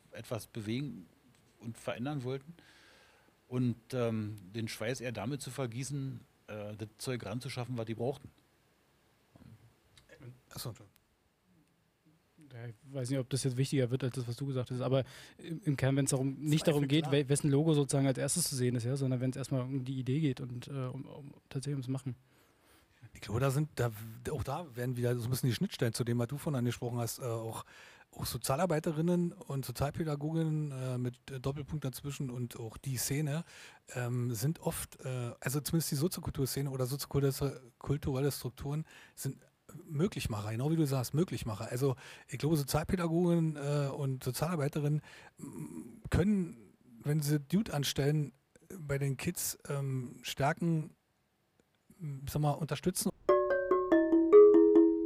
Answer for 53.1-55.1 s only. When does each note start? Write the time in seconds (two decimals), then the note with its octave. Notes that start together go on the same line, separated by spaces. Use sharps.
53.29 F#4 D5
53.50 C#5
53.71 F#4
53.92 E4 D#5
54.12 E4
54.33 G#4
54.54 E4
54.76 E4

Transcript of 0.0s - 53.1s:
etwas bewegen und verändern wollten. Und ähm, den Schweiß eher damit zu vergießen, äh, das Zeug ranzuschaffen, was die brauchten. Achso, ich weiß nicht, ob das jetzt wichtiger wird als das, was du gesagt hast, aber im Kern, wenn es darum, nicht darum geht, klar. wessen Logo sozusagen als erstes zu sehen ist, ja, sondern wenn es erstmal um die Idee geht und äh, um, um, tatsächlich ums Machen. Ich glaube, da sind, da, auch da werden wieder so ein bisschen die Schnittstellen zu dem, was du von angesprochen hast, äh, auch, auch Sozialarbeiterinnen und Sozialpädagoginnen äh, mit Doppelpunkt dazwischen und auch die Szene ähm, sind oft, äh, also zumindest die Soziokulturszene oder soziokulturelle Strukturen sind Möglichmacher, genau wie du sagst, Möglichmacher. Also ich glaube, Sozialpädagogen äh, und Sozialarbeiterinnen mm, können, wenn sie Dude anstellen, bei den Kids ähm, stärken, mm, sag mal, unterstützen